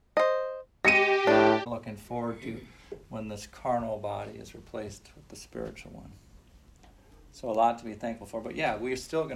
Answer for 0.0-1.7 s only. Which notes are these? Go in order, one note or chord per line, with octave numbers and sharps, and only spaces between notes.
C5 D#5
G#3 G4 A#6 C#7 D#7
A2 D4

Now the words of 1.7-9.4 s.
looking forward to when this carnal body is replaced with the spiritual one. So a lot to be thankful for. But yeah, we're still going